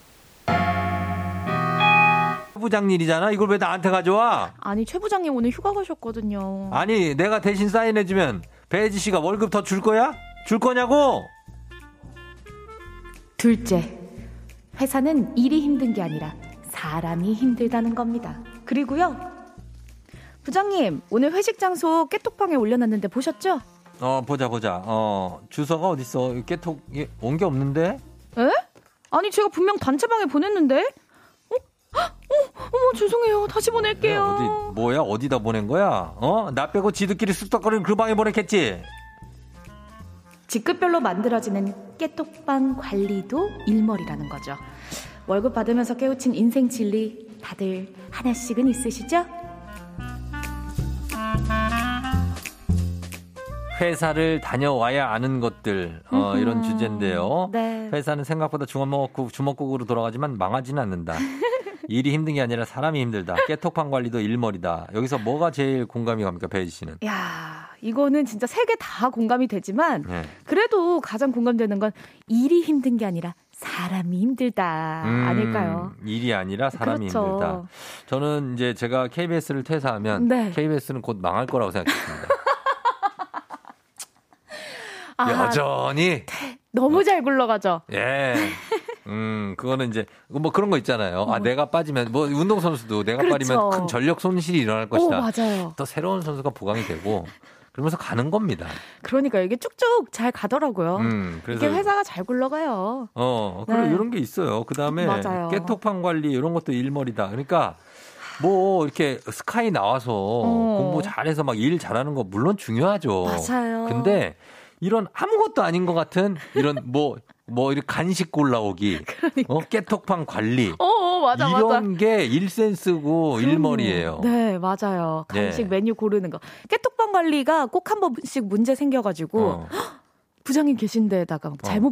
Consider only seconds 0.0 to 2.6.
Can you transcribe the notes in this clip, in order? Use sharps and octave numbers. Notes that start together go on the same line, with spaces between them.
A#1 F#2 F5
B2 E3 F#4 G4 D#5
G#5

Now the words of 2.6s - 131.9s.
부장 일이잖아. 이걸 왜 나한테 가져와? 아니 최 부장님 오늘 휴가 가셨거든요. 아니 내가 대신 사인해주면 배지 씨가 월급 더줄 거야? 줄 거냐고? 둘째, 회사는 일이 힘든 게 아니라 사람이 힘들다는 겁니다. 그리고요. 부장님, 오늘 회식 장소 깨톡방에 올려놨는데 보셨죠? 어, 보자, 보자. 어, 주소가 어딨어? 깨톡, 온게 없는데? 에? 아니, 제가 분명 단체방에 보냈는데? 어? 어, 어머, 죄송해요. 다시 보낼게요. 어디, 뭐야? 어디다 보낸 거야? 어? 나 빼고 지들끼리 쑥덕거리는 그 방에 보냈겠지? 직급별로 만들어지는 깨톡방 관리도 일머리라는 거죠. 월급 받으면서 깨우친 인생 진리 다들 하나씩은 있으시죠? 회사를 다녀와야 아는 것들 어, 이런 주제인데요. 네. 회사는 생각보다 주먹국 주먹국으로 돌아가지만 망하지는 않는다. 일이 힘든 게 아니라 사람이 힘들다. 깨톡방 관리도 일머리다. 여기서 뭐가 제일 공감이 갑니까, 배지 씨는? 야, 이거는 진짜 세개다 공감이 되지만 네. 그래도 가장 공감되는 건 일이 힘든 게 아니라 사람이 힘들다 음, 아닐까요? 일이 아니라 사람이 그렇죠. 힘들다. 저는 이제 제가 KBS를 퇴사하면 네. KBS는 곧 망할 거라고 생각했습니다. 아, 여전히 태, 너무 잘 굴러가죠. 예. 음, 그거는 이제 뭐 그런 거 있잖아요. 아, 어. 내가 빠지면 뭐 운동 선수도 내가 그렇죠. 빠지면 큰 전력 손실이 일어날 것이다. 오, 맞아요. 또 새로운 선수가 보강이 되고 그러면서 가는 겁니다. 그러니까 이게 쭉쭉 잘 가더라고요. 음, 그래서 이게 회사가 잘 굴러가요. 어, 그래 네. 이런 게 있어요. 그 다음에 맞아요. 깨톡판 관리 이런 것도 일머리다. 그러니까 뭐 이렇게 스카이 나와서 어. 공부 잘해서 막일 잘하는 거 물론 중요하죠. 맞아요. 근데 이런 아무것도 아닌 것 같은 이런 뭐, 뭐, 이렇게 간식 골라오기. 그러니까. 어, 깨톡판 관리. 어, 어 맞아, 이런 맞아. 게 일센스고 그럼요. 일머리예요. 네, 맞아요. 간식 네. 메뉴 고르는 거. 깨톡판 관리가 꼭한 번씩 문제 생겨가지고, 어. 부장님 계신 데다가 잘못